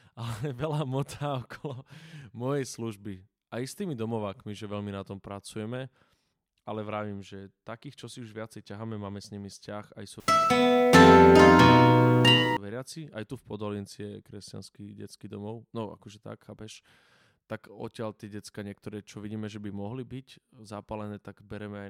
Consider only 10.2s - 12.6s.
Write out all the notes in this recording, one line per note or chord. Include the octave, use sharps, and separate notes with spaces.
E5
B3
F2 G3 A4 A5
D#4 F4
B2
A#5 B5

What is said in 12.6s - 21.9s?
veriaci, aj tu v Podolinci je kresťanský detský domov, no akože tak, chápeš, tak odtiaľ tie decka niektoré, čo vidíme, že by mohli byť zapálené, tak bereme aj